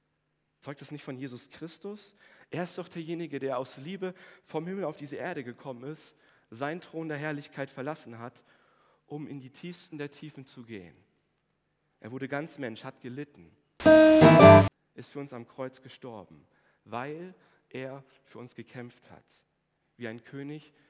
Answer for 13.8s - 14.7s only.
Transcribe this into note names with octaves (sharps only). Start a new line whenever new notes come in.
D#4
D#3 E3 B3 E4
G2 D3 E3 G3 D5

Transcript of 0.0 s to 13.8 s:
Zeugt das nicht von Jesus Christus? Er ist doch derjenige, der aus Liebe vom Himmel auf diese Erde gekommen ist, seinen Thron der Herrlichkeit verlassen hat, um in die tiefsten der Tiefen zu gehen. Er wurde ganz Mensch, hat gelitten,